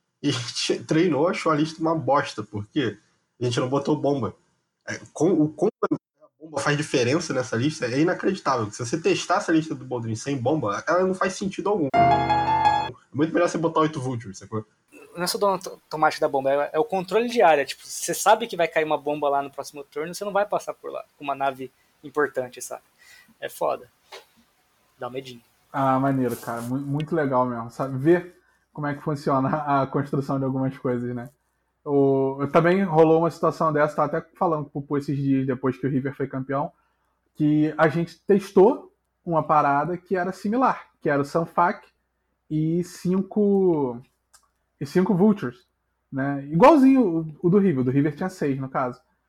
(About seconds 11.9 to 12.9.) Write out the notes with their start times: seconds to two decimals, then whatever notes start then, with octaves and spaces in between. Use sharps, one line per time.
11.93 E2 C3 E3 A3 F5
12.11 G#5
12.30 G#5
12.47 A5
12.65 G#5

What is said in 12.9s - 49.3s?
É muito melhor você botar 8 Vultures, sacou? não é só dono automático da bomba, é, é, o controle de área. Tipo, você sabe que vai cair uma bomba lá no próximo turno, você não vai passar por lá com uma nave importante, sabe? É foda. Dá um medinho. Ah, maneiro, cara. Muito legal mesmo, sabe? Ver como é que funciona a construção de algumas coisas, né? O, também rolou uma situação dessa, tá até falando com o Pupu esses dias depois que o River foi campeão, que a gente testou uma parada que era similar, que era o Sanfac e cinco e cinco Vultures. Né? Igualzinho o, o do River. O do River tinha seis, no caso.